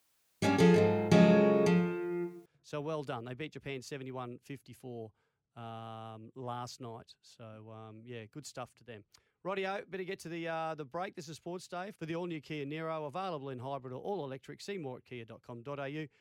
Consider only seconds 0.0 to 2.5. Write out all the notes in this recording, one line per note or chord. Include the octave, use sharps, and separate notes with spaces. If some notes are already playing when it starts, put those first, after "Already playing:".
G3 A#3 C#4 D4 G4
F3 G#4 A4
G#2 F3 F#3
C#3 F3 F#3 G#3 G#4 A4
F3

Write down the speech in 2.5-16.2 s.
So well done. They beat Japan 71 54 um, last night. So, um, yeah, good stuff to them. Rightio, better get to the uh, the break. This is Sports Day for the all new Kia Niro, available in hybrid or all electric. See more at kia.com.au.